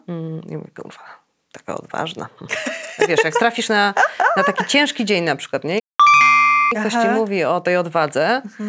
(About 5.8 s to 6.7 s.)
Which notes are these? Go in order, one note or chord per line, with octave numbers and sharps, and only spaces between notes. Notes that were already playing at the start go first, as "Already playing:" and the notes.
D6
D7
D#7
C7